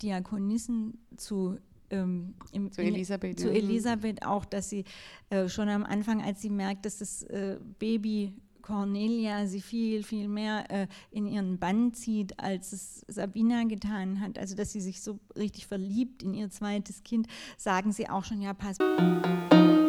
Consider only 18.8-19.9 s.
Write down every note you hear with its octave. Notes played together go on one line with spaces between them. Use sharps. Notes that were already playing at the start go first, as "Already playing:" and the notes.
Already playing: D#4 F#4
F3
F3
F3 D#4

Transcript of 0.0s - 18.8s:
Diakonissen zu ähm, im, zu Elisabeth, zu Elisabeth auch, dass sie äh, schon am Anfang, als sie merkt, dass das äh, Baby Cornelia sie viel, viel mehr äh, in ihren Bann zieht, als es Sabina getan hat. Also, dass sie sich so richtig verliebt in ihr zweites Kind, sagen sie auch schon, ja, pass